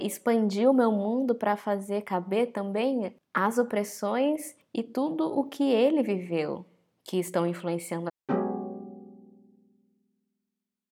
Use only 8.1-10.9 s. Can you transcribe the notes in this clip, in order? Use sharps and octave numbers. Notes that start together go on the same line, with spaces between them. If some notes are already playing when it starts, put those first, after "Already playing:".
F#3 G#3 B3 C#4 G4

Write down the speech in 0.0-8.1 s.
expandir o meu mundo para fazer caber também as opressões e tudo o que ele viveu que estão influenciando